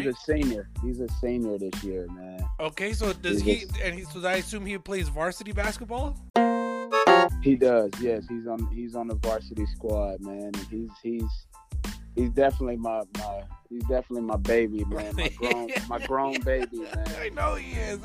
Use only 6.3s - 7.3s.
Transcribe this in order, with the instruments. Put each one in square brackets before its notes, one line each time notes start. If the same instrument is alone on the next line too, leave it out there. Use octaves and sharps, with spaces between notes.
[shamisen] A#3 [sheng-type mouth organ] C5
[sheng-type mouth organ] A4 C#5 D#6
[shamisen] F3 F#3 G4 [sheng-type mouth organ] C#5 A#5 F6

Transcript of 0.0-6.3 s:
he's a senior he's a senior this year man Okay, so does He's he? a- And he, so I assume he plays varsity basketball.